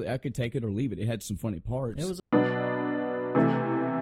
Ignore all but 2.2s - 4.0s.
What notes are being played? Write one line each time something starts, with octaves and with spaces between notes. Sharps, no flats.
B2 F#3 B3 D4
C3 E3 A3